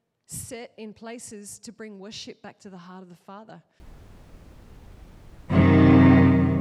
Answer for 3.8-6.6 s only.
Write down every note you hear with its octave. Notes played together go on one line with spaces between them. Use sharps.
F#2 C3 D#3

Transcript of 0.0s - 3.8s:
set in places to bring worship back to the heart of the Father.